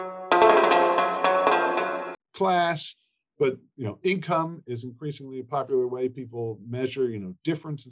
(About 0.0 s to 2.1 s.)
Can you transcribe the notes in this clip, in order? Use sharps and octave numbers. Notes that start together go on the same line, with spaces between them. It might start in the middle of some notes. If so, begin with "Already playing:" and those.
Already playing: F#3
F3
A3
G#3
G3
F#3
F3
F#3
F#3
F#3
F3
F#3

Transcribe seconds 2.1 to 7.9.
class, but you know income is increasingly a popular way people measure you know difference in